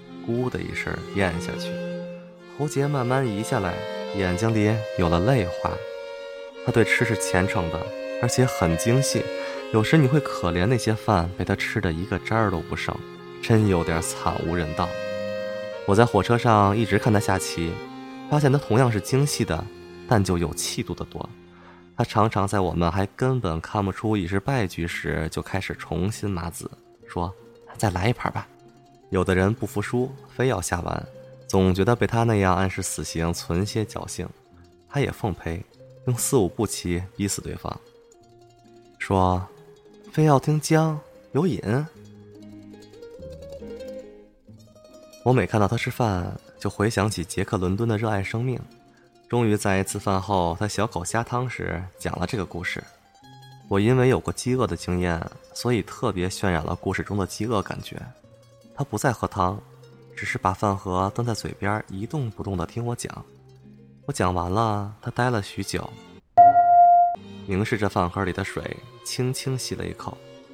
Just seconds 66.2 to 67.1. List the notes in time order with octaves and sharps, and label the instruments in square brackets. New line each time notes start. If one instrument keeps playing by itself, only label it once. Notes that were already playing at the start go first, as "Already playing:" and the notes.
[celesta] F5